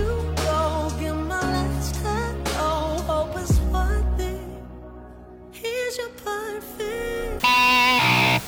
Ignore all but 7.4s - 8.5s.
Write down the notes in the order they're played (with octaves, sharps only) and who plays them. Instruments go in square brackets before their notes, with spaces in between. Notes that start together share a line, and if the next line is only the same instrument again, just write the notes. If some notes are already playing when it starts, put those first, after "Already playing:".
[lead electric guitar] B3
B1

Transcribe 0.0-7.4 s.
Here's your perfect feel.